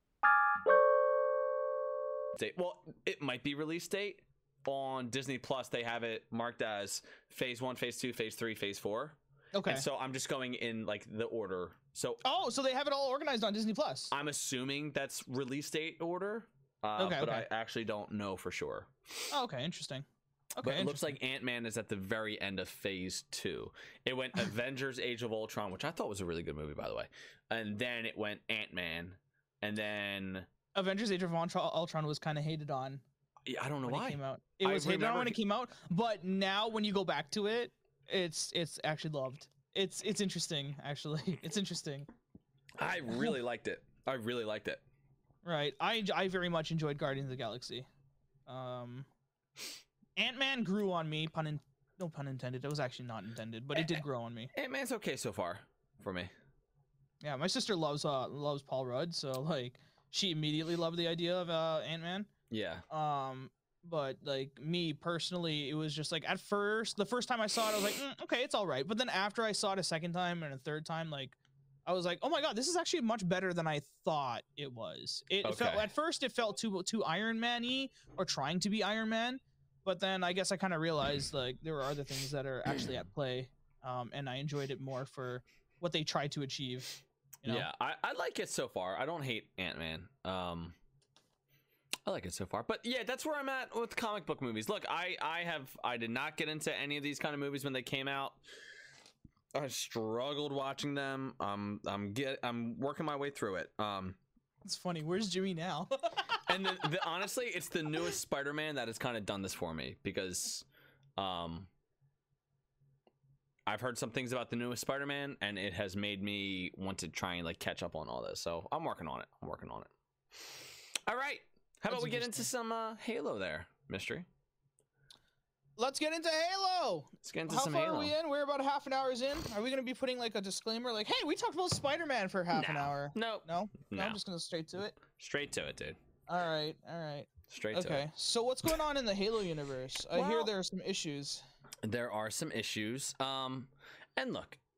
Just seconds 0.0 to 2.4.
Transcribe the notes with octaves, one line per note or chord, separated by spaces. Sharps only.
G#5 D6 D#6 F6 G#6 A6
A4 C5 D5 C#6 G6